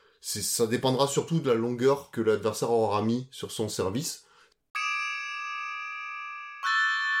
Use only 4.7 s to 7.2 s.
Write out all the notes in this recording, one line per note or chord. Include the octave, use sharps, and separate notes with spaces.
D6 D#6 G#6 C#7 D7 E7
C#6 E6 F#6 G6 A6 G7